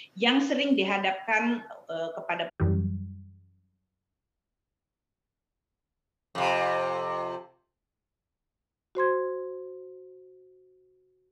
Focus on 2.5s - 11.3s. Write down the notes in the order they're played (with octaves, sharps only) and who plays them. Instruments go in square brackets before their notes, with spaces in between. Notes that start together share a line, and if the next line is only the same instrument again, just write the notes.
[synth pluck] F#2 E3 G3
[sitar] F2 C3
[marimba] F#4 C5 C6 G#6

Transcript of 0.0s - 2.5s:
Yang sering dihadapkan uh, kepada